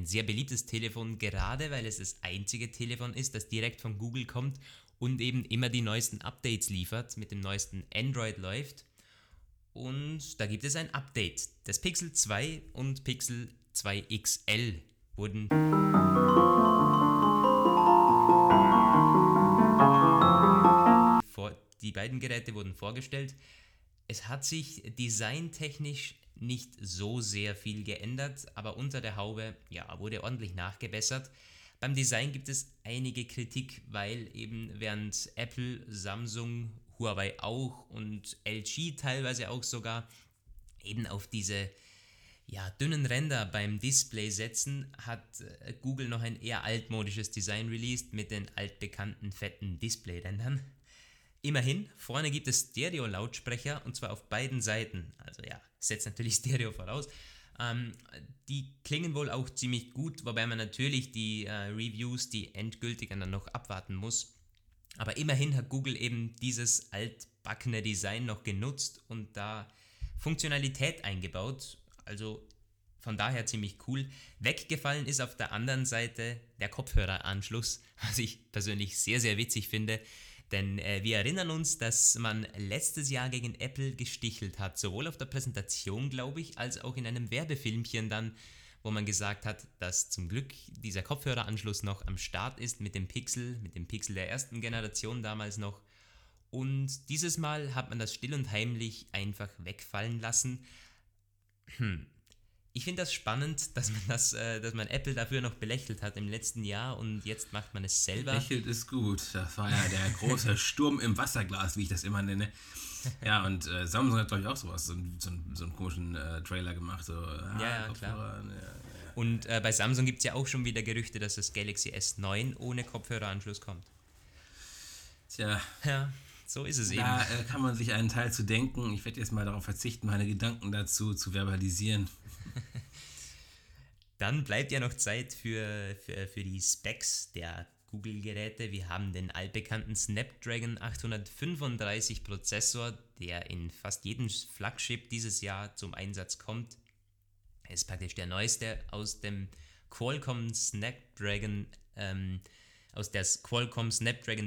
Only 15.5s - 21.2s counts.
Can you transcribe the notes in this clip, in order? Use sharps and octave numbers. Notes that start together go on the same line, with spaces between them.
D#3
G3 E6
F#2 D#6
B3 C#6
C6
F3 C#6
A3
C6
D3
C6
D4
G#3 C6
C4 B5
F3 B5
A5
F4 A#5
A#2 A5
F3 A5
C2 B5
A#3 C#6
D#3 C6
F#3
G2
A3
C#3 C#6
C#6
E3 D6
F2 E6
G3 D#6
F3 A5
A5
A#3 A#5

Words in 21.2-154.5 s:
vor, die beiden Geräte wurden vorgestellt. Es hat sich designtechnisch nicht so sehr viel geändert, aber unter der Haube ja, wurde ordentlich nachgebessert. Beim Design gibt es einige Kritik, weil eben während Apple, Samsung, Huawei auch und LG teilweise auch sogar eben auf diese ja, dünnen Ränder beim Display setzen, hat äh, Google noch ein eher altmodisches Design released mit den altbekannten fetten Displayrändern. Immerhin, vorne gibt es Stereo-Lautsprecher und zwar auf beiden Seiten. Also ja, setzt natürlich Stereo voraus. Ähm, die klingen wohl auch ziemlich gut, wobei man natürlich die äh, Reviews, die endgültigen dann noch abwarten muss. Aber immerhin hat Google eben dieses altbackene Design noch genutzt und da Funktionalität eingebaut. Also von daher ziemlich cool. Weggefallen ist auf der anderen Seite der Kopfhöreranschluss, was ich persönlich sehr, sehr witzig finde. Denn äh, wir erinnern uns, dass man letztes Jahr gegen Apple gestichelt hat, sowohl auf der Präsentation, glaube ich, als auch in einem Werbefilmchen dann, wo man gesagt hat, dass zum Glück dieser Kopfhöreranschluss noch am Start ist mit dem Pixel, mit dem Pixel der ersten Generation damals noch. Und dieses Mal hat man das still und heimlich einfach wegfallen lassen. Hm, ich finde das spannend, dass man das, äh, dass man Apple dafür noch belächelt hat im letzten Jahr und jetzt macht man es selber. Belächelt ist gut. Das war ja der große Sturm im Wasserglas, wie ich das immer nenne. Ja, und äh, Samsung hat, glaube ich, auch sowas, so, so, so einen komischen äh, Trailer gemacht. So, ah, ja, ja, klar. Ja, ja. Und äh, bei Samsung gibt es ja auch schon wieder Gerüchte, dass das Galaxy S9 ohne Kopfhöreranschluss kommt. Tja. Ja, so ist es eben. Da äh, kann man sich einen Teil zu denken. Ich werde jetzt mal darauf verzichten, meine Gedanken dazu zu verbalisieren. Dann bleibt ja noch Zeit für, für, für die Specs der Google-Geräte. Wir haben den altbekannten Snapdragon 835 Prozessor, der in fast jedem Flagship dieses Jahr zum Einsatz kommt. Er ist praktisch der neueste aus dem Qualcomm Snapdragon, ähm, aus der Qualcomm Snapdragon